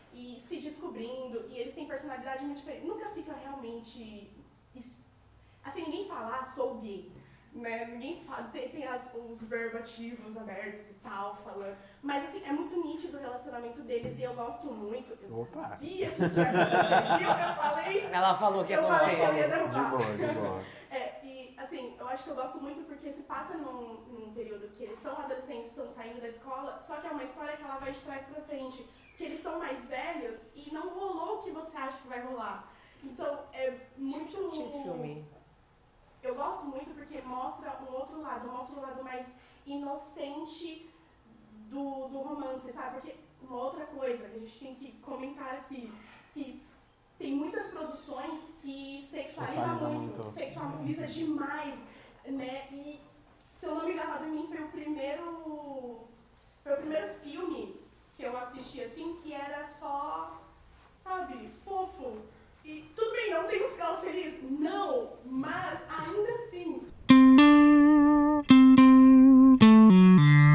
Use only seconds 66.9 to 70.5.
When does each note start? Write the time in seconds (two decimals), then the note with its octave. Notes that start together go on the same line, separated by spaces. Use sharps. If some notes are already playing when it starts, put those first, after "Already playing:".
67.10 C4
67.38 D4
68.50 C4
68.78 C4
69.62 A3
69.90 F#3
70.18 D3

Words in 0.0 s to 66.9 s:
e se descobrindo, e eles têm personalidade muito diferente. Nunca fica realmente. Assim, ninguém fala, ah, sou gay. Né? Ninguém fala, tem, tem as, os verbativos abertos e tal, falando. Mas assim, é muito nítido o relacionamento deles e eu gosto muito. Eu Opa. sabia que isso ia acontecer, viu? Eu falei. Ela falou que ia Eu falei que eu acontecer. ia De derrubar. boa, de boa. É, e assim, eu acho que eu gosto muito porque se passa num, num período que eles são adolescentes, estão saindo da escola, só que é uma história que ela vai de trás pra frente. Porque eles estão mais velhos e não rolou o que você acha que vai rolar. Então, é muito. Assisti esse filme. Eu gosto muito porque mostra um outro lado, mostra um lado mais inocente do, do romance, sabe? Porque uma outra coisa que a gente tem que comentar aqui, que tem muitas produções que sexualiza Sexualiza muito, muito. sexualiza demais, né? E Seu Nome Gravado em Mim foi o primeiro foi o primeiro filme que eu assisti assim que era só, sabe, fofo. E tudo bem, não tem um final feliz? Não, mas ainda assim.